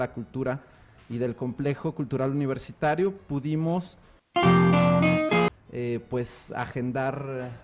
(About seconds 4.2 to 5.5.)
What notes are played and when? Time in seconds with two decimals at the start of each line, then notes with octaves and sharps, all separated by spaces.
4.36 F4
4.42 F2 C3 F3 A#3 G4
4.73 D4
5.02 D#4
5.31 F3 A#3 G#4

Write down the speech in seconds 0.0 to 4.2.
la Cultura y del Complejo Cultural Universitario, pudimos